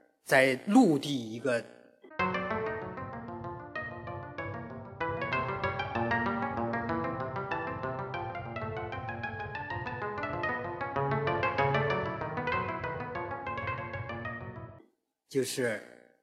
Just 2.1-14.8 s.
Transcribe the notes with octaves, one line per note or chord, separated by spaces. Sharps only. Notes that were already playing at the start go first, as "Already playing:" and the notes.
Already playing: D#4
F#3 C5
C4 D5
A3
D#4
F#3
C4
A#3
F3
F3
D4
A#3 D#5
F3
F3 D5
D4
E3 C#5
A#3
C3
G3
E3 B4
A#3 C#5
C3 C5
G3
G3 C#5
C#4 G5
A#2 A5
A#3 A#5
G3
C#4
A#2
A#3
E3
C4
C3
G3
E3 A5
C4
C3
G3
F3 G5
C4
F5
A#2
E5
A3
F3 F#5
C4 G5
A#2 G#5
A3 G#5
G#3 G#5
D4 A5
F3 A#5
B3 A5
G#3
D4
E5
F3
D#5
B3
F3
C#4
C#3
A3
F3 D5
C#4 C5
C#3 C#5
A3 D5
F#3 D5
E4
D#3
B3
B4
F#3 C5
E4
D#3 B4
B3
F3 C#5
C#4
A#2 C5
A#3 C#5
C5
F3 C#5
C#4 C#5
A#2 D5
A#3 D#5
F#3
E4